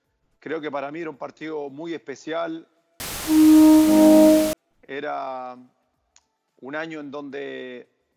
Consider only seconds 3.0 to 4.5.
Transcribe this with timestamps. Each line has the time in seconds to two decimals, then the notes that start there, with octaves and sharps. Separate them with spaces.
3.28 D#4
3.84 A#2 G#3 C4 D#4